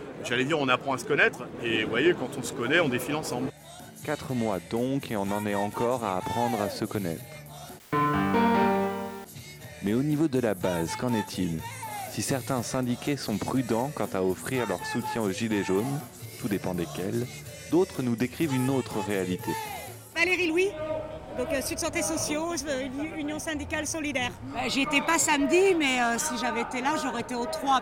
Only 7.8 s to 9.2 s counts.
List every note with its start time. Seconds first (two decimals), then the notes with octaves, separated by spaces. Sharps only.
7.93 D3
8.13 G2
8.34 A#3
8.54 G3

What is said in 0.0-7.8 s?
j'allais dire on apprend à se connaître, et vous voyez, quand on se connaît, on défile ensemble. Quatre mois donc et on en est encore à apprendre à se connaître.